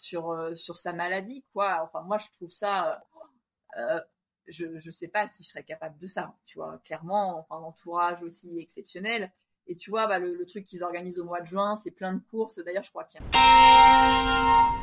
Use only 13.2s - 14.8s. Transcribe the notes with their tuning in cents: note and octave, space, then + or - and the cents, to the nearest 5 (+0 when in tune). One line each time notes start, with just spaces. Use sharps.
C4 +5 A#4 +0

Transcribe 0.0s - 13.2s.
sur sa maladie, quoi. Enfin, moi, je trouve ça, je je sais pas si je serais capable de ça, tu vois. Clairement, enfin, l'entourage aussi exceptionnel. Et tu vois, bah, le, truc qu'ils organisent au mois de juin, c'est plein de courses. D'ailleurs, je crois qu'il y